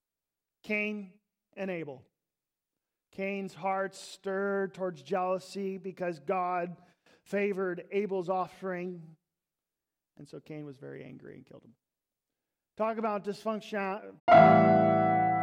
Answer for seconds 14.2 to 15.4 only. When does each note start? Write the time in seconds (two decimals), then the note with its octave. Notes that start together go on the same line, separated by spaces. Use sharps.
14.28 F5
14.31 A2 E3 G3 E5 F#5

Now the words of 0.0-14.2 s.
Cain and Abel. Cain's heart stirred towards jealousy because God favored Abel's offering. And so Cain was very angry and killed him. Talk about dysfunction,